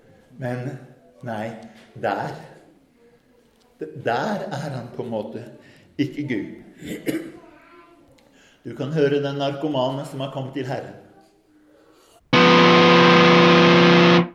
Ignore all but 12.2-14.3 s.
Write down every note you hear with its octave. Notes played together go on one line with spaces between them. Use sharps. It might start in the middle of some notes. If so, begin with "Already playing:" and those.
F3 B3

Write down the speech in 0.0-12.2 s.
Men nei, der Der er han på en måte ikke Gud. Du kan høre den narkomane som har kommet til Herren.